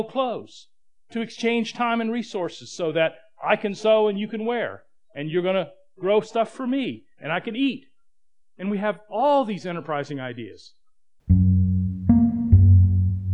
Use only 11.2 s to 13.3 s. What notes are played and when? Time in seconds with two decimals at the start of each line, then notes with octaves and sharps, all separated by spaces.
11.30 F#2
12.09 A#3
12.52 F#2